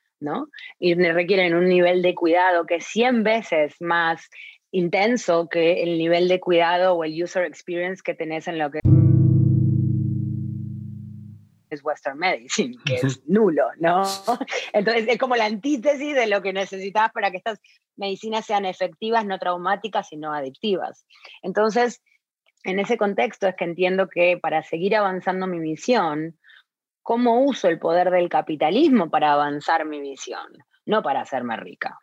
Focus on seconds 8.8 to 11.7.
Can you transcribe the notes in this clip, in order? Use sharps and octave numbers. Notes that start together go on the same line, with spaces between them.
G#2 C3 D#3 E3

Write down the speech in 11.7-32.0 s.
es Western Medicine, que es nulo, ¿no? Entonces es como la antítesis de lo que necesitas para que estas medicinas sean efectivas, no traumáticas, sino adictivas. Entonces, en ese contexto es que entiendo que para seguir avanzando mi misión, ¿cómo uso el poder del capitalismo para avanzar mi misión? No para hacerme rica.